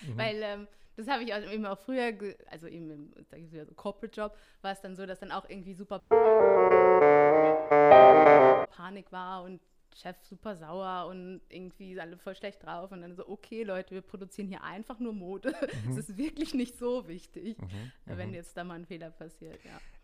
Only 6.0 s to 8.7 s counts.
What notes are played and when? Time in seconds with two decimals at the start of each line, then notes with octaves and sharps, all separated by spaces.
6.11 A#3 A4
6.25 A3
6.40 G3 A#4
6.57 F#3
6.71 F#3 A4 C5
7.01 D3
7.31 D#3
7.71 D3
7.91 C3 D#5 G5
8.13 D#3
8.25 D3
8.39 C3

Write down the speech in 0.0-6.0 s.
Mhm. Weil ähm, das habe ich auch eben auch früher, also eben im so Corporate Job, war es dann so, dass dann auch irgendwie super